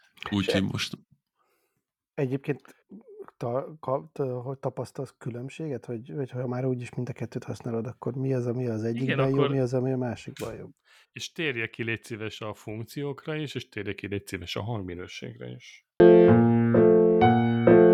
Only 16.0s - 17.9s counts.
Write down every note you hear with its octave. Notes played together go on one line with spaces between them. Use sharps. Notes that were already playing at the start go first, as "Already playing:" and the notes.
Already playing: F3 A3
A#2
F3 A3
A#2 F#5
F3 A3